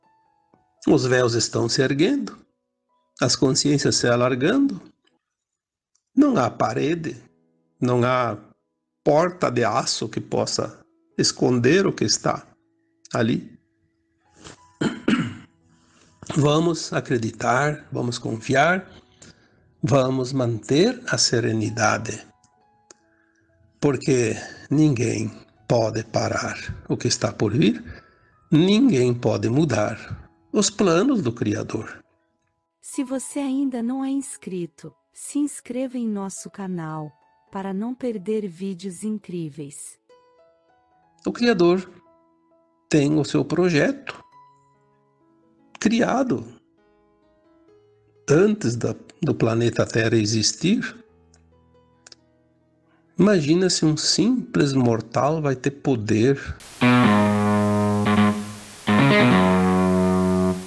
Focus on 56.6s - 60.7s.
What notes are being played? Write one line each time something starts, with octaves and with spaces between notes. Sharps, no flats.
B2
G#2
G#2
G#2
G#2
C#3
G#3
B2
F#2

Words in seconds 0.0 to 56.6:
Os véus estão se erguendo, as consciências se alargando. Não há parede, não há porta de aço que possa esconder o que está ali. Vamos acreditar, vamos confiar, vamos manter a serenidade, porque ninguém pode parar o que está por vir, ninguém pode mudar os planos do Criador. Se você ainda não é inscrito, se inscreva em nosso canal para não perder vídeos incríveis. O Criador tem o seu projeto criado antes da, do planeta Terra existir. Imagina se um simples mortal vai ter poder